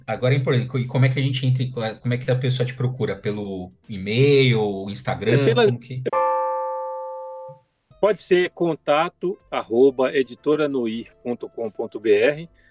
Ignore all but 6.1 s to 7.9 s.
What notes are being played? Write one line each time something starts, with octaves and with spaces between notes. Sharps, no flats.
C5 A5 D6